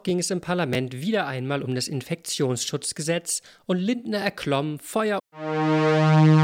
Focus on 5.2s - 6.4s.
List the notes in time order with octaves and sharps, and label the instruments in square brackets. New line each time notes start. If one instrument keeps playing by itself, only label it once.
[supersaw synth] D#3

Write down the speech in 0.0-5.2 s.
ging es im Parlament wieder einmal um das Infektionsschutzgesetz und Lindner erklomm Feuer